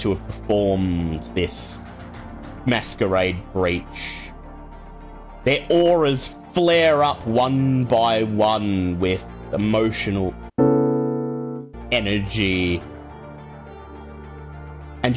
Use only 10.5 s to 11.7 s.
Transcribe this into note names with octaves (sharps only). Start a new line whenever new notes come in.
C#3 B3 C#4 E4 A4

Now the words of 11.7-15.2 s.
energy, and